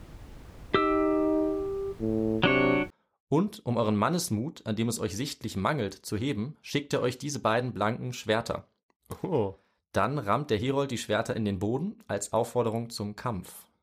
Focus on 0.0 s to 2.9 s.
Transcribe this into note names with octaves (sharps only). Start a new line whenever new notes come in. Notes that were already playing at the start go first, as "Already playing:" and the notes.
D#4 G4 E6
A2
C3 F#3 D4 C#5